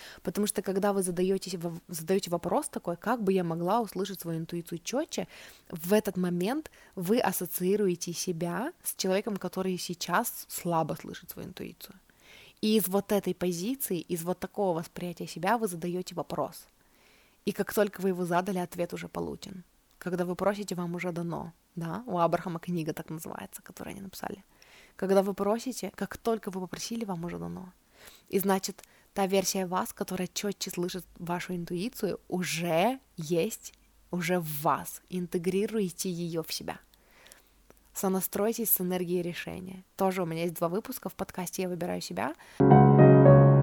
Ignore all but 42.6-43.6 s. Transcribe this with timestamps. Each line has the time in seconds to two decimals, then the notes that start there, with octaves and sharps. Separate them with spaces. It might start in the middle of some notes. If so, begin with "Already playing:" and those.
Already playing: C#2 C#3 F#3
42.70 C#2 F#5
42.99 C#3 F#3 D#5
43.25 C#2 C#5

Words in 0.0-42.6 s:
Потому что когда вы задаете, задаете вопрос такой, как бы я могла услышать свою интуицию четче, в этот момент вы ассоциируете себя с человеком, который сейчас слабо слышит свою интуицию. И из вот этой позиции, из вот такого восприятия себя вы задаете вопрос. И как только вы его задали, ответ уже получен. Когда вы просите, вам уже дано. Да, у Абрахама книга так называется, которую они написали. Когда вы просите, как только вы попросили, вам уже дано. И значит, та версия вас, которая четче слышит вашу интуицию, уже есть, уже в вас. Интегрируйте ее в себя. Сонастройтесь с энергией решения. Тоже у меня есть два выпуска в подкасте «Я выбираю себя»,